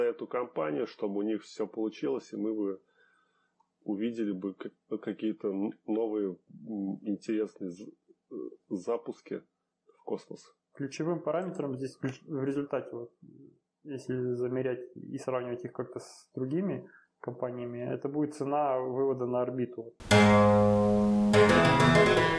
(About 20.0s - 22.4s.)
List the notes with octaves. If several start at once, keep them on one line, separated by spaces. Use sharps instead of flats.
G#2 G#3
G#2 G#3
E2 E3
C#3
E2 E3
G#3
F#3
E3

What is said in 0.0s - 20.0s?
эту компанию, чтобы у них все получилось, и мы бы увидели бы какие-то новые интересные запуски в космос. Ключевым параметром здесь в результате, вот, если замерять и сравнивать их как-то с другими компаниями, это будет цена вывода на орбиту,